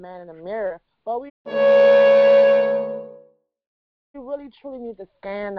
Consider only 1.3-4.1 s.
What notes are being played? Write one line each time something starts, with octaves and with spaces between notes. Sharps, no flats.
D#2 A3 B4 C#5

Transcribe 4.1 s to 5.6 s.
really truly need to scan